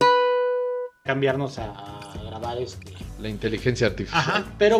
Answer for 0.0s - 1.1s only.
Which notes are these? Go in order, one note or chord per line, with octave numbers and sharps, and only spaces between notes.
B4